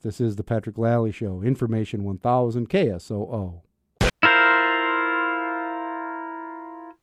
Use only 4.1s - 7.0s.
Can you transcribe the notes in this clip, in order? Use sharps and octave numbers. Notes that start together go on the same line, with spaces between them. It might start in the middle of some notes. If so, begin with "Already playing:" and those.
E4 F4 A#4 C5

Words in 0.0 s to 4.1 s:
This is the Patrick Lally Show. Information 1000 KSOO.